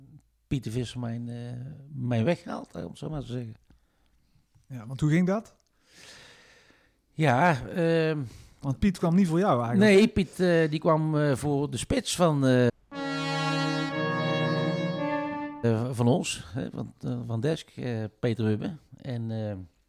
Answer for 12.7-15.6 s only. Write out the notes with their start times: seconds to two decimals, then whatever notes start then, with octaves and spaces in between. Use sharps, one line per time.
12.95 D#3 C#4
13.92 B2 D#3 F3 C#5
14.97 D4